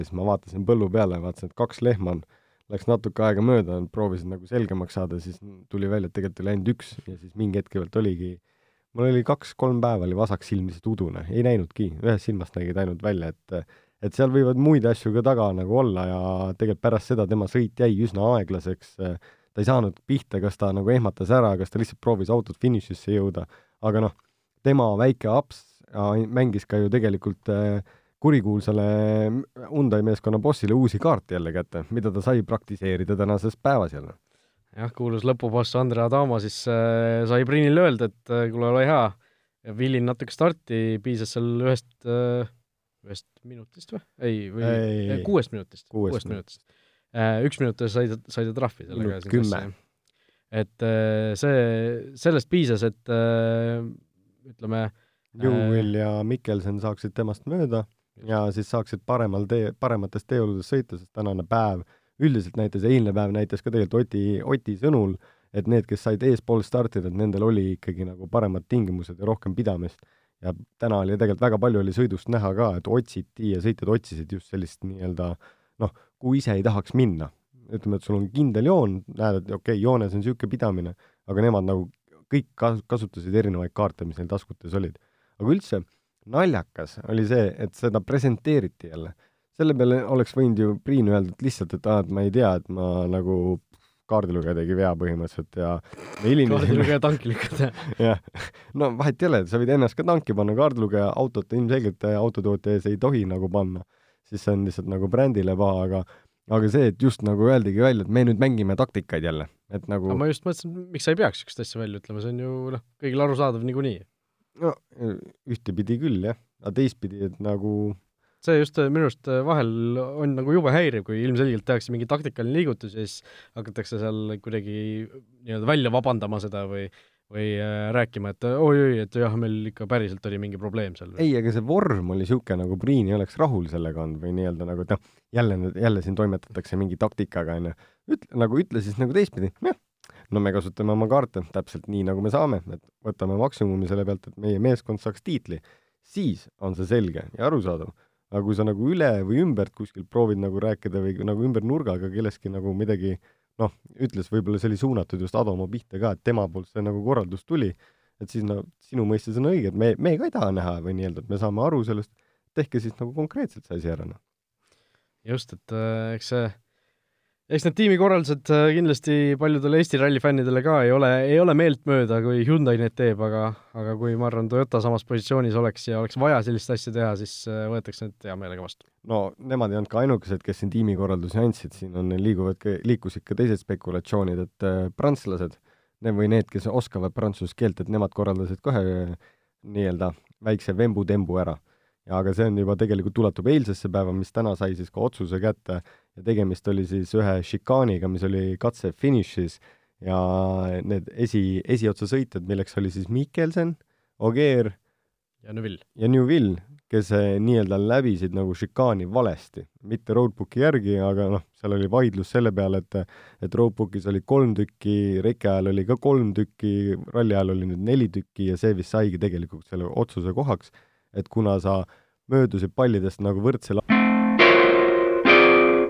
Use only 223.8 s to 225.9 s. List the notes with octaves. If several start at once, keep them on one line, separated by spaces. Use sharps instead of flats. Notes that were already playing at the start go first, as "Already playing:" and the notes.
A3 C4
F4 F#4 A#4 C5 C#5 E5
C4 F4 G#4 C5 D5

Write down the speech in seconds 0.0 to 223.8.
ja siis ma vaatasin põllu peale, vaatasin, et kaks lehma on, läks natuke aega mööda, proovisin nagu selgemaks saada, siis tuli välja, et tegelikult oli ainult üks ja siis mingi hetk oligi mul oli kaks-kolm päeva oli vasak silm lihtsalt udune, ei näinudki, ühest silmast nägid ainult välja, et et seal võivad muid asju ka taga nagu olla ja tegelikult pärast seda tema sõit jäi üsna aeglaseks, ta ei saanud pihta, kas ta nagu ehmatas ära, kas ta lihtsalt proovis autot finišisse jõuda, aga noh, tema väike aps mängis ka ju tegelikult äh, kurikuulsale Hyundai meeskonna bossile uusi kaarte jälle kätte, mida ta sai praktiseerida tänases päevas jälle jah, kuulus lõpuboss Andre Adamo siis äh, sai Priinile öelda, et äh, kuule, ole hea, villin natuke starti, piisas seal ühest äh,, ühest minutist või? ei, või ei, kuuest minutist, kuuest minutist äh,. üks minut sai ta, sai ta trahvi sellega. kümme. et äh, see, sellest piisas, et äh, ütleme Newell ja Mikkelsen saaksid temast mööda ja siis saaksid paremal tee, paremates teeoludes sõita, sest tänane päev üldiselt näitas, eilne päev näitas ka tegelikult Oti, Oti sõnul, et need, kes said eespool startida, et nendel oli ikkagi nagu paremad tingimused ja rohkem pidamist. ja täna oli tegelikult väga palju oli sõidust näha ka, et otsiti ja sõitjad otsisid just sellist nii-öelda noh, kuhu ise ei tahaks minna. ütleme, et sul on kindel joon, näed, et okei okay,, joones on niisugune pidamine, aga nemad nagu kõik kas-, kasutasid erinevaid kaarte, mis neil taskutes olid. aga üldse, naljakas oli see, et seda presenteeriti jälle. Selle peale oleks võinud ju Priin öelda, et lihtsalt, et aa, et ma ei tea, et ma nagu kaardilugeja tegi vea põhimõtteliselt ja kaardilugeja tanki lükata. jah, no vahet ei ole, sa võid ennast ka tanki panna, kaardilugeja autot ilmselgelt autotootja ees ei tohi nagu panna, siis see on lihtsalt nagu brändile paha, aga aga see, et just nagu öeldigi välja, et me nüüd mängime taktikaid jälle, et nagu aga ma just mõtlesin, miks sa ei peaks niisugust asja välja ütlema, see on ju noh, kõigile arusaadav niikuinii. no ühtepidi küll, jah, aga teistpidi, et nagu see just äh, minu arust äh, vahel on nagu jube häiriv, kui ilmselgelt tehakse mingi taktikaline liigutus ja siis hakatakse seal kuidagi nii-öelda välja vabandama seda või või äh, rääkima, et oi-oi, et jah, meil ikka päriselt oli mingi probleem seal. ei, aga see vorm oli niisugune, nagu Priin ei oleks rahul sellega olnud või nii-öelda nagu, et noh, jälle, jälle siin toimetatakse mingi taktikaga, on ju. ütle, nagu ütle siis nagu teistpidi, jah, no me kasutame oma kaarte täpselt nii, nagu me saame, et võtame maksimumi selle pealt, et meie meeskond saaks tiitli. siis on see selge ja arusaadav. Aga kui sa nagu üle või ümbert kuskilt proovid nagu rääkida või nagu ümber nurgaga kellestki nagu midagi noh, ütles, võib-olla see oli suunatud just Adomo pihta ka, et tema poolt see nagu korraldus tuli, et siis no sinu mõistes on õige, et me, me ka ei taha näha või nii-öelda, et me saame aru sellest, tehke siis nagu konkreetselt see asi ära, noh. just, et äh, eks see eks need tiimikorraldused äh, kindlasti paljudele Eesti ralli fännidele ka ei ole, ei ole meeltmööda, kui Hyundai need teeb, aga aga kui ma arvan, Toyota samas positsioonis oleks ja oleks vaja sellist asja teha, siis äh, võetakse need hea meelega vastu. no nemad ei olnud ka ainukesed, kes siin tiimikorraldusi andsid, siin on, liiguvad liikusid ka teised spekulatsioonid, et äh, prantslased, need või need, kes oskavad prantsuse keelt, et nemad korraldasid kohe nii-öelda väikse vembu-tembu ära aga see on juba tegelikult ulatub eilsesse päeva, mis täna sai siis ka otsuse kätte ja tegemist oli siis ühe šikaaniga, mis oli katse finišis ja need esi, esiotsa sõitjad, milleks oli siis Mikkelsen, Ogier ja Neville. ja Newville, kes eh, nii-öelda läbisid nagu šikaani valesti, mitte roadbooki järgi, aga noh, seal oli vaidlus selle peale, et et roadbookis oli kolm tükki, reke ajal oli ka kolm tükki, ralli ajal oli nüüd neli tükki ja see vist saigi tegelikult selle otsuse kohaks et kuna sa möödusid pallidest nagu võrdsel